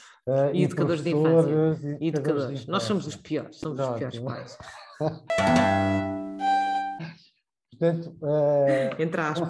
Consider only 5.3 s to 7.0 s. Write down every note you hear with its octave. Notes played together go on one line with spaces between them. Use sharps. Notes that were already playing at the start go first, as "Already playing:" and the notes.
Already playing: E5
G2
E2
G2
G5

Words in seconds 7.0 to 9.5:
Portanto, uh, Entre aspas.